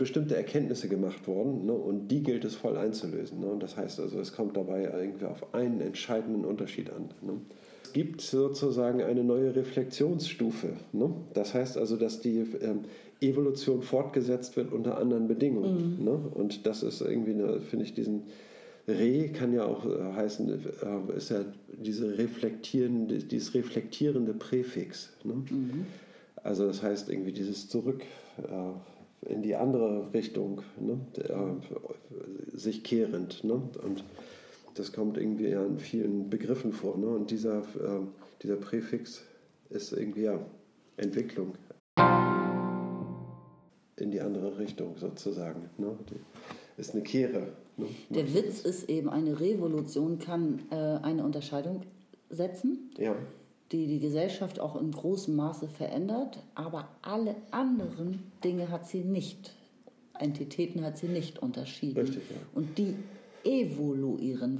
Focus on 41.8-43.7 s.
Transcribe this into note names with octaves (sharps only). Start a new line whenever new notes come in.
B1 F3 G3 F4 C5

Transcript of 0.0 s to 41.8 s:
bestimmte Erkenntnisse gemacht worden ne? und die gilt es voll einzulösen. Ne? Und das heißt also, es kommt dabei irgendwie auf einen entscheidenden Unterschied an. Ne? Es gibt sozusagen eine neue Reflexionsstufe. Ne? Das heißt also, dass die ähm, Evolution fortgesetzt wird unter anderen Bedingungen. Ne? Und das ist irgendwie, finde ich, diesen Re kann ja auch äh, heißen, äh, ist ja diese reflektierende, dieses reflektierende Präfix. Ne? Also das heißt irgendwie dieses Zurück äh, in die andere Richtung, ne? äh, sich kehrend. Ne? Und das kommt irgendwie ja in vielen Begriffen vor. Ne? Und dieser, äh, dieser Präfix ist irgendwie ja Entwicklung